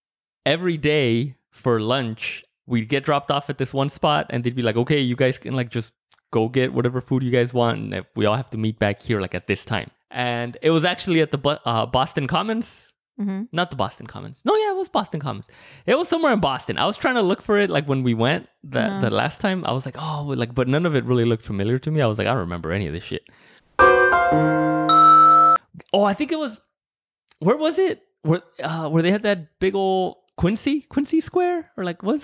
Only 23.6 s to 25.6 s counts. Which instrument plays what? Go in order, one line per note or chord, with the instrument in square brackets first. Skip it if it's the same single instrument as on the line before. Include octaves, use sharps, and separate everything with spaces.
[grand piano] F#4 B4 D6 [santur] C5
[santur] F5 [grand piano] C6
[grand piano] D#3
[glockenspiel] E6